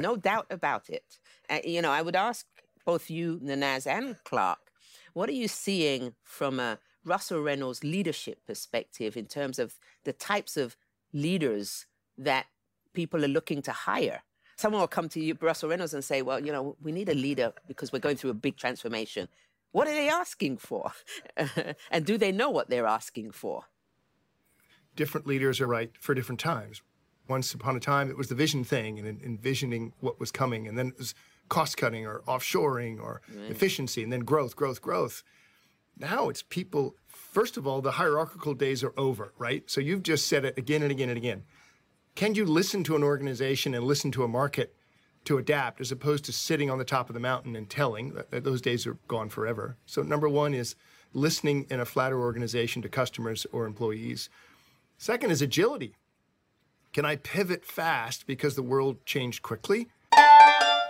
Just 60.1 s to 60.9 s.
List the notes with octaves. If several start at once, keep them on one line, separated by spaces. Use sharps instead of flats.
A#5
D4 A5
G5
D4
F5